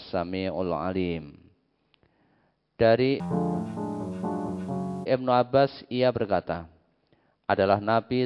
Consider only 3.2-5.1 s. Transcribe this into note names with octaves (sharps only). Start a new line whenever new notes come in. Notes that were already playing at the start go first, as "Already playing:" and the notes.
Already playing: F2
D3 F3 G#3
A2
G#3 D4
F#2
F3 G#3 D4 F#4
F#2
C#3 F#3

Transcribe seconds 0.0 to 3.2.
samiul alim. Dari